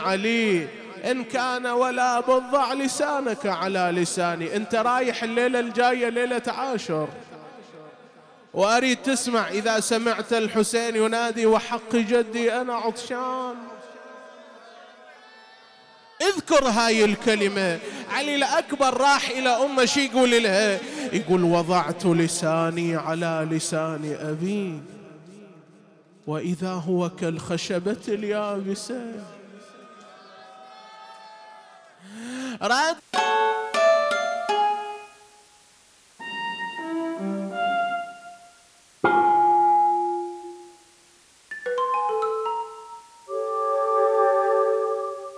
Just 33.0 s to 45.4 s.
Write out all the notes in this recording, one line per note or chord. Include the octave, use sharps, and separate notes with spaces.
A4 C#5 F#5
D5 E5
F5
G#4
A#5
E4
G3
F5
F4 F5 G#5
A6
B4
C6
G#5
A4
E6
A#5
G4 A4 C#5 D6